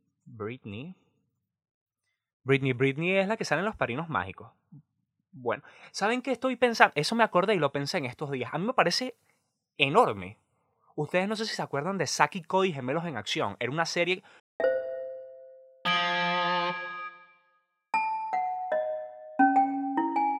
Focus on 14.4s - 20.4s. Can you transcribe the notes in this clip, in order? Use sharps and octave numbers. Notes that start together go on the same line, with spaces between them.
C5 E5
F3 D#6 G#6 D7
A5
F#5
D#5
C#4
G5
E4
G#5